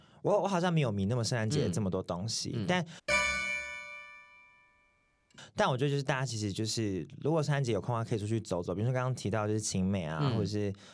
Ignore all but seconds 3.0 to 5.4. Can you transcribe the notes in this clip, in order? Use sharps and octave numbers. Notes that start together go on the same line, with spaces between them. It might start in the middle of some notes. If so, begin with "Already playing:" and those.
D5 F#5 B5 D6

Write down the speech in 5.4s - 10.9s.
但我觉得就是大家其实就是，如果圣诞节有空的话，可以出去走走，比如说刚刚提到就是晴美啊，嗯或者是